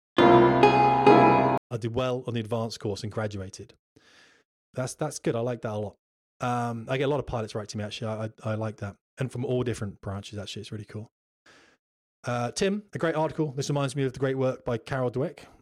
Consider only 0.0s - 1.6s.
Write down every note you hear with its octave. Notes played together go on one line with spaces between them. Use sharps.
C#2 C3 G3 A#3 E4 F4
G#4
C#2 C3 G3 A#3 E4 G#4